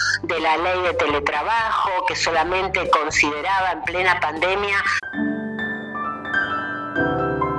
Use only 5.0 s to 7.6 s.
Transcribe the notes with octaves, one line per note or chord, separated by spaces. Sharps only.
G6
G2 D3 A3 A6
A6
D6
E6
A6
G6
F#6
E6
D2 C3 E3 G6
E6
C6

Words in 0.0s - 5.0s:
de la ley de teletrabajo, que solamente consideraba en plena pandemia